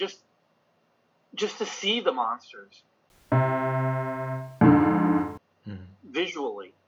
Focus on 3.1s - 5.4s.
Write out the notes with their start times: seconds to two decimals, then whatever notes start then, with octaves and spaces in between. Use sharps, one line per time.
3.32 C3
4.61 F2 G#2 D3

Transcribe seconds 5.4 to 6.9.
mm-hmm. visually,